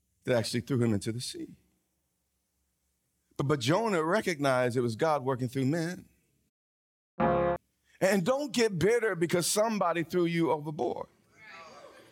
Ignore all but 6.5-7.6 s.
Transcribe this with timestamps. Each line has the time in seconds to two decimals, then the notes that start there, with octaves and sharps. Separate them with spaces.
7.20 C#2 C#3 F3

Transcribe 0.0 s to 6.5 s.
that actually threw him into the sea. But, but Jonah recognized it was God working through men.